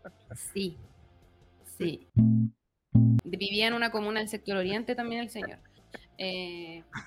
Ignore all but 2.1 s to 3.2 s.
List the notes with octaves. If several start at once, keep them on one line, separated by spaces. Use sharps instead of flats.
A#2 A3 C4
A#2 A3 C4